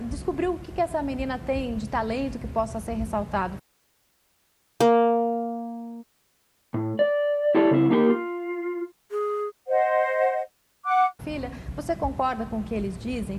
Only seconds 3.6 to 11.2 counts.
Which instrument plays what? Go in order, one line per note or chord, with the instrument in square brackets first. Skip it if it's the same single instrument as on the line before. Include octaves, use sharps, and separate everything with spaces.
[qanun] A#3
[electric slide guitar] A2
D5
E4 G4 A4 C#5 D5
C#3 C4 D#4 E4
A#3 D#4 G4 A#4 D#5 G5
F4
[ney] G#4
[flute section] C5 D#5 F#5
F#5 D6 F#6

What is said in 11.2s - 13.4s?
Filha, você concorda com o que eles dizem?